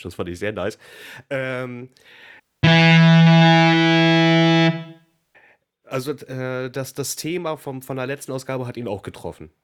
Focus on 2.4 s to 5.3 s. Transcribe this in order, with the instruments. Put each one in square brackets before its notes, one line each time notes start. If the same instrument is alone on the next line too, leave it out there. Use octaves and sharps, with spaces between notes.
[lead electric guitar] E3 E4